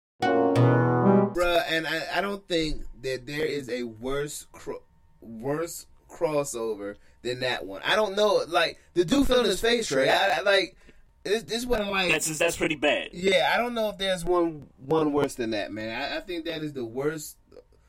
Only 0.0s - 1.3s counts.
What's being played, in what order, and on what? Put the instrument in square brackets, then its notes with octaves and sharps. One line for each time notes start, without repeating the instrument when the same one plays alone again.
[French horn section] F2 C#4 A#4 [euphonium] A#2 [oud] F#4
[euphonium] E2 [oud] B2
[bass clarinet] G3 [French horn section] G#3 G4